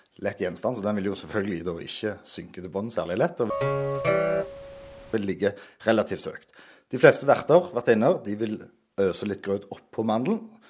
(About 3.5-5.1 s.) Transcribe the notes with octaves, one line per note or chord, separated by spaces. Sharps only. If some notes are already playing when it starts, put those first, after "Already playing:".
Already playing: C#5 D#5
C#3
E3 G3